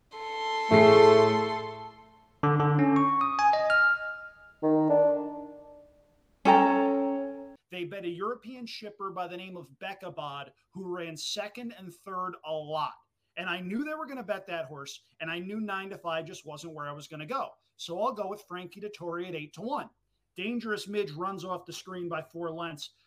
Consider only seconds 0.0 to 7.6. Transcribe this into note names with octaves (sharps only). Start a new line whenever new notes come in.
A4 C6
A2 A3 G#4 C7
D3
D3
C#4
C#6
D#6
G#5
D#5
F6
D#3
D4
C#4 A4 G5 A#5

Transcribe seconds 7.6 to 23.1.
They bet a European shipper by the name of Behkabad who ran second and third a lot. And I knew they were going to bet that horse, and I knew nine to five just wasn't where I was going to go. So I'll go with Frankie Dettori at eight to one. Dangerous Midge runs off the screen by four lengths.